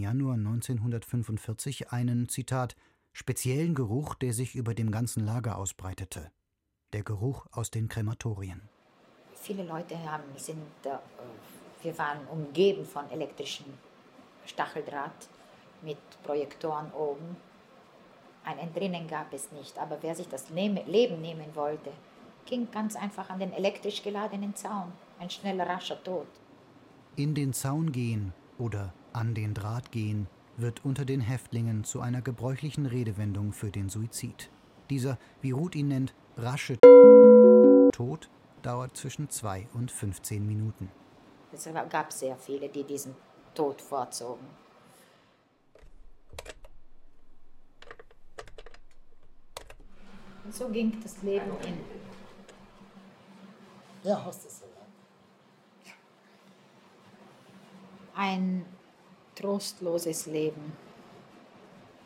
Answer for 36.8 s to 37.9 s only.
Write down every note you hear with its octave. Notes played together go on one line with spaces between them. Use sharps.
C#4 B4
A3
A3
F#4
C#4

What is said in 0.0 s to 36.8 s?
Januar 1945 einen, Zitat, speziellen Geruch, der sich über dem ganzen Lager ausbreitete. Der Geruch aus den Krematorien. Viele Leute haben, sind, äh, wir waren umgeben von elektrischen Stacheldraht mit Projektoren oben. Ein Entrinnen gab es nicht, aber wer sich das Leben nehmen wollte, ging ganz einfach an den elektrisch geladenen Zaun. Ein schneller, rascher Tod. In den Zaun gehen oder an den Draht gehen wird unter den Häftlingen zu einer gebräuchlichen Redewendung für den Suizid. Dieser, wie Ruth ihn nennt, rasche